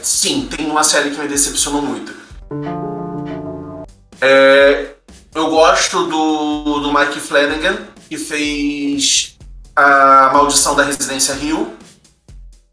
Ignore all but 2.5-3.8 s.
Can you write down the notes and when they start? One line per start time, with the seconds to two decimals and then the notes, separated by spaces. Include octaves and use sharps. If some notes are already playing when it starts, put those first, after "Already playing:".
2.51 D3
2.66 F3
2.82 G#3
2.98 F3
3.14 D3
3.30 F#2
3.46 F#2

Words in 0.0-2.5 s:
sim, tem uma série que me decepcionou muito.